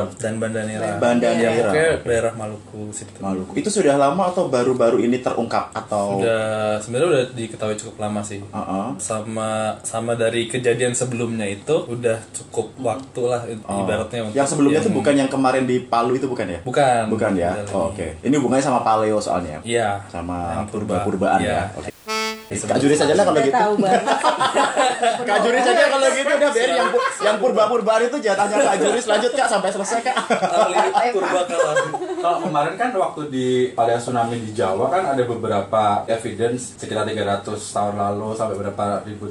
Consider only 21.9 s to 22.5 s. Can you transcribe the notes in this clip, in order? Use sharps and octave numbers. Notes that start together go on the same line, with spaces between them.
A3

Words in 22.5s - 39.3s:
yang Kak Juris aja lah kalau gitu. Kak Juris aja kalau gitu udah biar yang yang purba-purbaan itu jatahnya Kak Juris lanjut Kak sampai selesai Kak. Kalau kemarin kan waktu di pada tsunami di Jawa kan ada beberapa evidence sekitar 300 tahun lalu sampai beberapa ribu